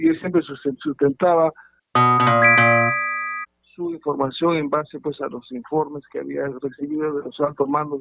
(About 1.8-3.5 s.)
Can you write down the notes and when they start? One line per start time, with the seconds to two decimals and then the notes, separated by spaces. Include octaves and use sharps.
1.95 B2 D#6
2.20 B2
2.27 A#2
2.42 G#6 B6 D7
2.57 A#2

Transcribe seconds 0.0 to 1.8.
Y él siempre sustentaba